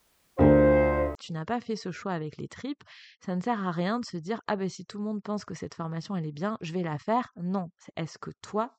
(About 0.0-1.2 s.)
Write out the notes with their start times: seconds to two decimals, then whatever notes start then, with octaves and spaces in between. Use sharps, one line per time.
0.39 D2 F4 A#4 C5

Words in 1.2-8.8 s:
tu n'as pas fait ce choix avec les tripes, ça ne sert à rien de se dire ah ben si tout le monde pense que cette formation elle est bien, je vais la faire. Non, est-ce que toi